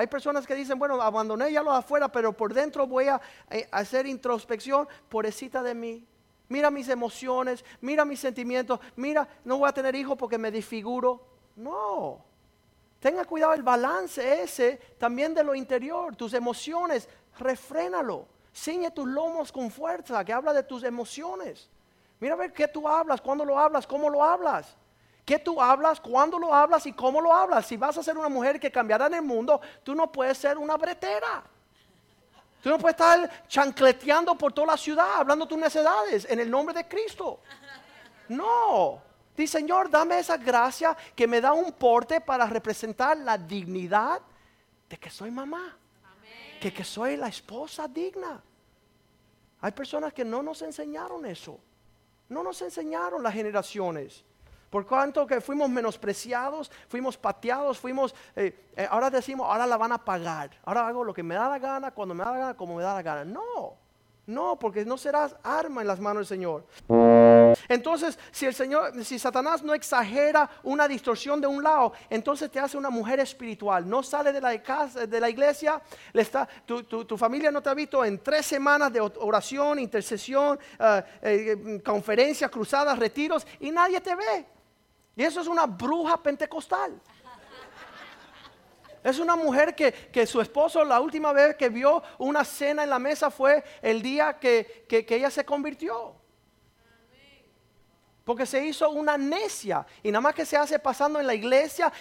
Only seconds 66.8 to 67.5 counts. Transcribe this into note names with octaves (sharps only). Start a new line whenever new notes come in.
A#2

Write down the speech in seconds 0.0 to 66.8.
Hay personas que dicen, bueno, abandoné ya lo de afuera, pero por dentro voy a, eh, hacer introspección. Pobrecita de mí. Mira mis emociones, mira mis sentimientos. Mira, no voy a tener hijos porque me disfiguro. No. Tenga cuidado el balance ese también de lo interior. Tus emociones, refrénalo. Ciñe tus lomos con fuerza, que habla de tus emociones. Mira a ver qué tú hablas, cuándo lo hablas, cómo lo hablas. ¿Qué tú hablas, cuándo lo hablas y cómo lo hablas? Si vas a ser una mujer que cambiará en el mundo, tú no puedes ser una bretera. Tú no puedes estar chancleteando por toda la ciudad hablando tus necesidades en el nombre de Cristo. No. Señor, dame esa gracia que me da un porte para representar la dignidad de que soy mamá. Que, que soy la esposa digna. Hay personas que no nos enseñaron eso. No nos enseñaron las generaciones. Por cuanto que fuimos menospreciados, fuimos pateados, fuimos, eh, eh, ahora decimos, ahora la van a pagar. Ahora hago lo que me da la gana, cuando me da la gana, como me da la gana. No, no, porque no serás arma en las manos del Señor.